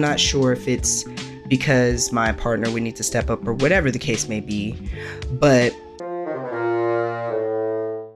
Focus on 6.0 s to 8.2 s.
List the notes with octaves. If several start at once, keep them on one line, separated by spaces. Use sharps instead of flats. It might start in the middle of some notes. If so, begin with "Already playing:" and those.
Already playing: F3
D#3
C3
B2
A#2
A2